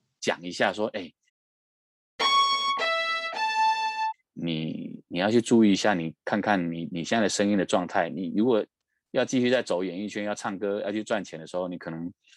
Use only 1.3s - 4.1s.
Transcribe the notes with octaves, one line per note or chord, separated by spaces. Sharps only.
C#6
E5
A5